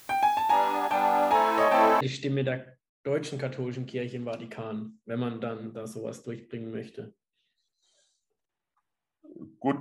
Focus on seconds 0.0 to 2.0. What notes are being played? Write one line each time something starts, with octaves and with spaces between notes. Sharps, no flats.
G5
G#5
A5
G3 B3 D4 G#5 A#5
G3 B3 D4 G5 A5
A3 C4 E4 A4 G#5 A#5
C#5 D#5
A3 C4 E4 A4 G5 A5